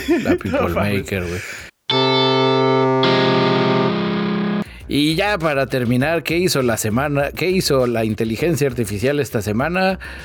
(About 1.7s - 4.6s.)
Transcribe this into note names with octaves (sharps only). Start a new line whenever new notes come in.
C3 A4
F3 G#3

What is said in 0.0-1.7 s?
la People Maker, güey.